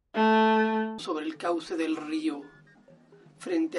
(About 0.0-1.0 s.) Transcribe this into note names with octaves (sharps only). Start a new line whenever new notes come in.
A3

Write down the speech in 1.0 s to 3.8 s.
sobre el cauce del río, frente